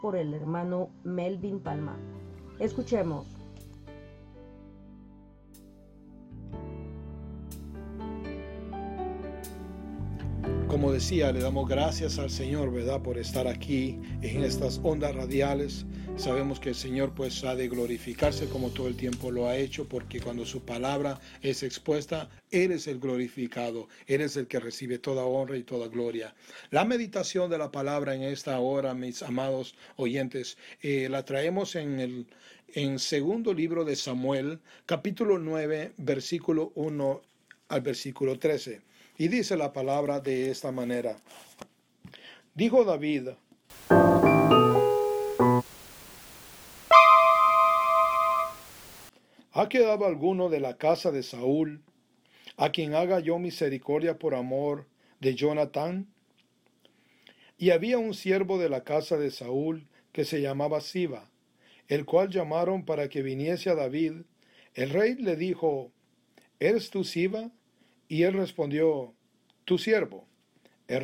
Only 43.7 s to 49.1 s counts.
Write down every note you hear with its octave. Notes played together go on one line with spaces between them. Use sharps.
A1 G2 F3 D5 A5 G6
A1 D#3 G4 D7
B2 A4 D#6 F7
G#4 B4
B2 B5
E5 C6 D6 D#6